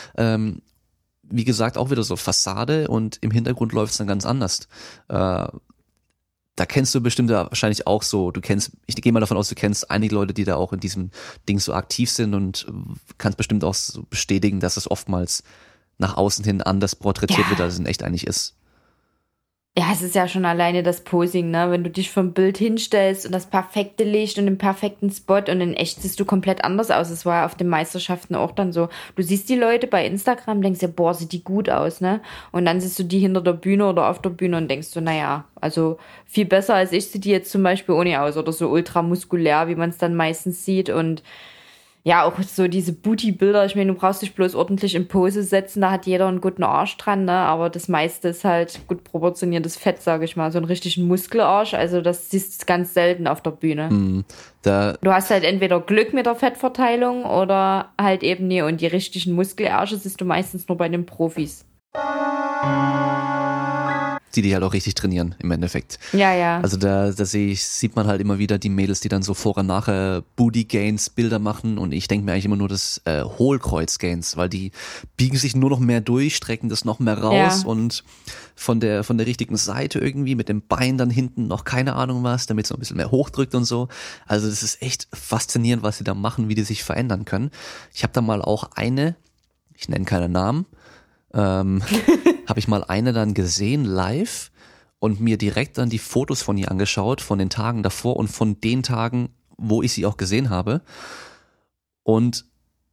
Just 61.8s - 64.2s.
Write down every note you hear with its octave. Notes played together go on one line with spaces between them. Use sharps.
C#4 D4 D#5
C#3
D#6 G#6 B6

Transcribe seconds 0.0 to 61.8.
Ähm, wie gesagt, auch wieder so Fassade und im Hintergrund läuft es dann ganz anders. Äh, da kennst du bestimmt ja wahrscheinlich auch so, du kennst, ich gehe mal davon aus, du kennst einige Leute, die da auch in diesem Ding so aktiv sind und kannst bestimmt auch so bestätigen, dass es oftmals nach außen hin anders porträtiert ja. wird, als es in echt eigentlich ist. Ja, es ist ja schon alleine das Posing, ne? Wenn du dich vom Bild hinstellst und das perfekte Licht und den perfekten Spot und in echt siehst du komplett anders aus. Es war auf den Meisterschaften auch dann so. Du siehst die Leute bei Instagram, denkst dir, boah, sieht die gut aus, ne? Und dann siehst du die hinter der Bühne oder auf der Bühne und denkst du, naja, also viel besser als ich sieht die jetzt zum Beispiel ohne aus oder so ultramuskulär, wie man es dann meistens sieht und ja, auch so diese Booty-Bilder. Ich meine, du brauchst dich bloß ordentlich in Pose setzen, da hat jeder einen guten Arsch dran, ne? Aber das meiste ist halt gut proportioniertes Fett, sage ich mal. So einen richtigen Muskelarsch. Also das siehst du ganz selten auf der Bühne. Mm, da du hast halt entweder Glück mit der Fettverteilung oder halt eben nie. Und die richtigen Muskelarsche siehst du meistens nur bei den Profis